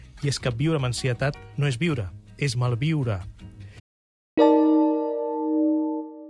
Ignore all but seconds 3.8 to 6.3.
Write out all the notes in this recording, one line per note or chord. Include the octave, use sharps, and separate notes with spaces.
D#4 A#4 D5 A5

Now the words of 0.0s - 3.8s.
i és que viure amb ansietat no és viure, és malviure.